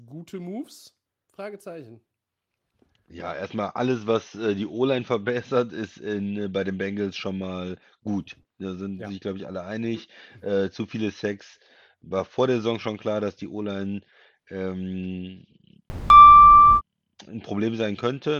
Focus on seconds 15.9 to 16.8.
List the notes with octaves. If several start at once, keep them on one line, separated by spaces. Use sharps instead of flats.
D6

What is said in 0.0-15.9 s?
Gute Moves? Fragezeichen. Ja, erstmal alles, was äh, die O-Line verbessert, ist in, äh, bei den Bengals schon mal gut. Da sind Ja. sich, glaube ich, alle einig. Äh, zu viele Sacks. War vor der Saison schon klar, dass die O-Line ähm,